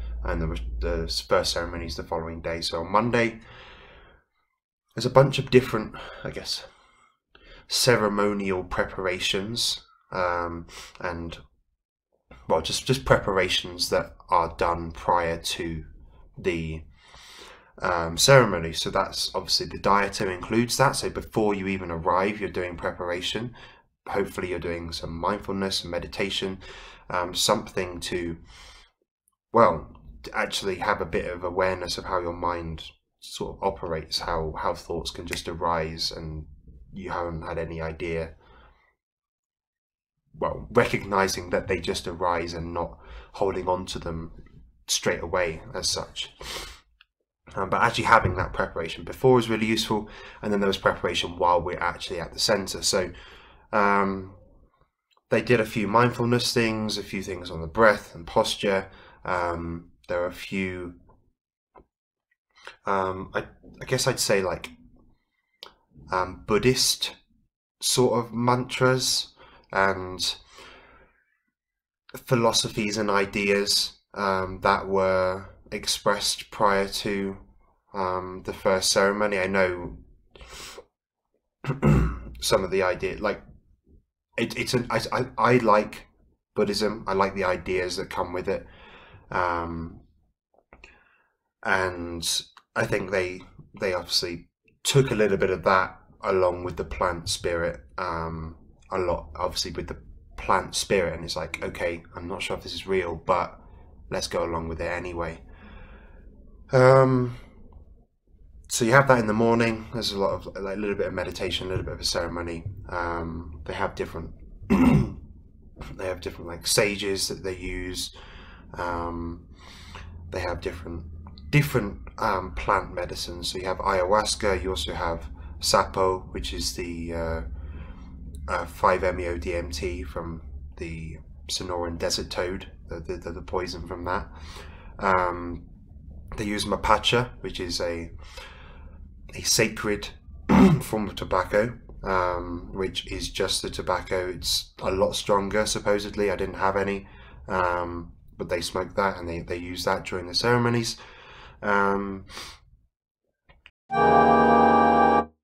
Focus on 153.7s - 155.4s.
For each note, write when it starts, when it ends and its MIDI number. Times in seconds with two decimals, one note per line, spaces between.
153.92 155.19 39
153.92 155.19 49
153.92 155.19 52
153.92 155.19 58
153.92 155.19 79